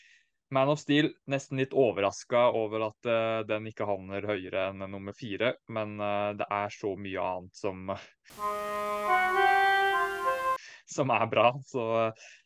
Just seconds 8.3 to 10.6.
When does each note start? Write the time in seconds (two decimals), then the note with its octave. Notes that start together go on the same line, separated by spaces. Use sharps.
8.39 G#3
9.08 F#4
9.35 G4
9.93 F4
10.26 C5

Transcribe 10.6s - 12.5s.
som er bra. Så uh,